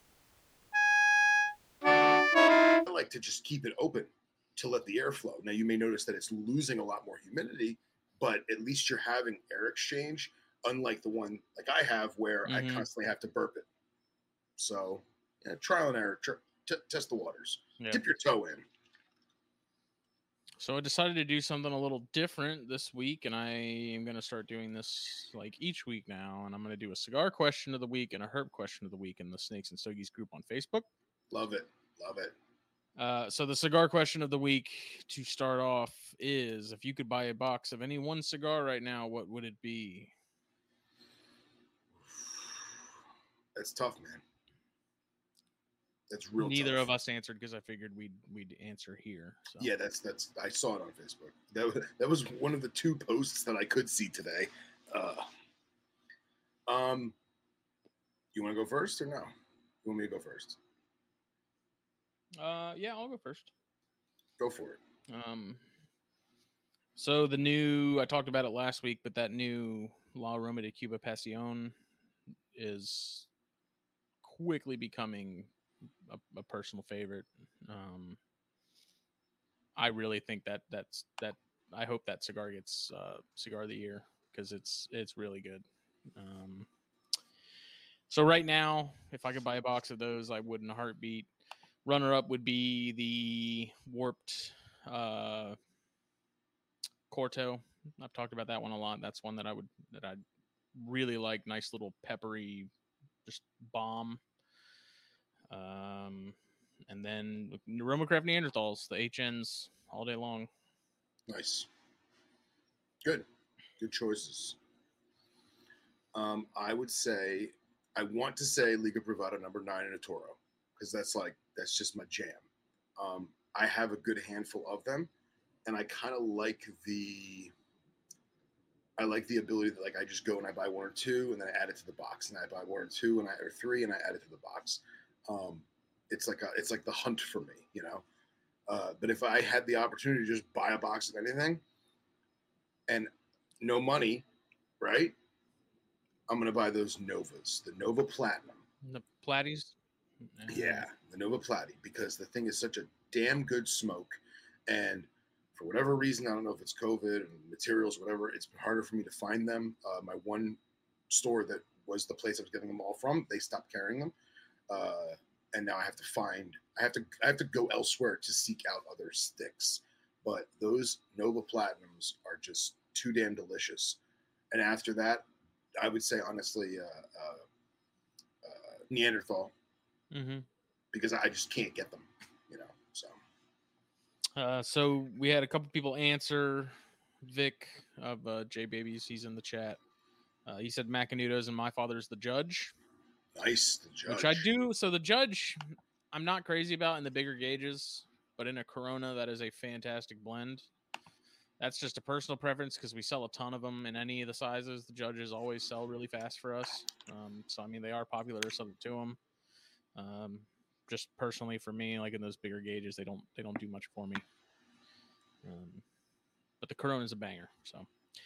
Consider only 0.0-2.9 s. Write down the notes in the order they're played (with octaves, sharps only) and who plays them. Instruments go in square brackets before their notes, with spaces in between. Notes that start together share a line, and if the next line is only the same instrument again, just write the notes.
[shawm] G#5
[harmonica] D4 F#4 [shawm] D5
[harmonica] D#4 E4 [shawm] C#5
[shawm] F4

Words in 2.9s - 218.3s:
like to just keep it open to let the air flow. Now, you may notice that it's losing a lot more humidity, but at least you're having air exchange, unlike the one like I have where Mhm. I constantly have to burp it. So, yeah, trial and error, tr- t- test the waters, Yeah. dip your toe in. So I decided to do something a little different this week, and I am going to start doing this like each week now. And I'm going to do a cigar question of the week and a herb question of the week in the Snakes and Stogies group on Facebook. Love it. Love it. Uh, so the cigar question of the week to start off is: If you could buy a box of any one cigar right now, what would it be? That's tough, man. That's real. Neither tough. of us answered because I figured we'd we'd answer here. So. Yeah, that's that's. I saw it on Facebook. That was, that was one of the two posts that I could see today. Uh, um, you want to go first or no? You want me to go first? Uh, yeah, I'll go first. Go for it. Um, so the new I talked about it last week, but that new La Aroma de Cuba Pasión is quickly becoming a, a personal favorite. Um, I really think that that's that. I hope that cigar gets uh, cigar of the year because it's it's really good. Um, so right now, if I could buy a box of those, I would in a heartbeat. Runner up would be the warped uh, Corto. I've talked about that one a lot. That's one that I would that I really like. Nice little peppery, just bomb. Um, and then Romacraft Neanderthals, the HNs all day long. Nice. Good. Good choices. Um, I would say I want to say Liga Privada number nine in a Toro because that's like that's just my jam. Um, I have a good handful of them, and I kind of like the. I like the ability that like I just go and I buy one or two and then I add it to the box and I buy one or two and I or three and I add it to the box. Um, it's like a it's like the hunt for me, you know. Uh, but if I had the opportunity to just buy a box of anything and no money, right? I'm gonna buy those Novas, the Nova Platinum. The Platties. Yeah, the Nova Platy, because the thing is such a damn good smoke. And for whatever reason, I don't know if it's COVID and materials, whatever, it's been harder for me to find them. Uh, my one store that was the place I was getting them all from. They stopped carrying them, uh, and now I have to find. I have to. I have to go elsewhere to seek out other sticks. But those Nova Platinums are just too damn delicious. And after that, I would say honestly, uh, uh, uh, Neanderthal, Mm-hmm. because I just can't get them. You know, so Uh, so we had a couple people answer. Vic of uh, J Babies, he's in the chat. Uh, he said Macanudos and my father's the judge, nice. The judge. which I do. So the judge, I'm not crazy about in the bigger gauges, but in a Corona, that is a fantastic blend. That's just a personal preference because we sell a ton of them in any of the sizes. The judges always sell really fast for us. Um, so I mean, they are popular, Something to them. Um, just personally for me, like in those bigger gauges, they don't they don't do much for me. Um, but the Corona is a banger. So